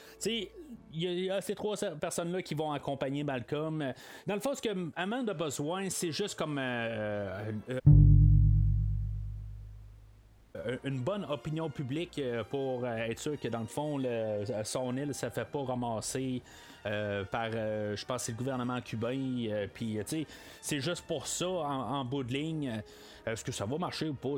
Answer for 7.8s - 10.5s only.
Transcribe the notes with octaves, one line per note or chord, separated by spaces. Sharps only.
G#1 D3